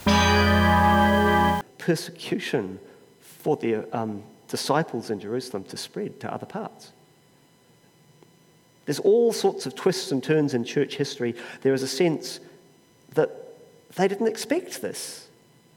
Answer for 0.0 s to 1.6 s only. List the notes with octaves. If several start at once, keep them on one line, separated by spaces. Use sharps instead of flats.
F2 G#3 D5 G#5 B5 G6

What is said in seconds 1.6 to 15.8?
persecution for the um, disciples in Jerusalem to spread to other parts? There's all sorts of twists and turns in church history. There is a sense that they didn't expect this.